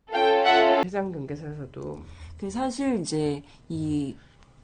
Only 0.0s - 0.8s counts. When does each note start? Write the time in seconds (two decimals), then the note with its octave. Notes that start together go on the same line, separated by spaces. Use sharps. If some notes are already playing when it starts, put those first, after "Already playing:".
0.13 C#4 F4 A4 F5 G5
0.45 E5 F#5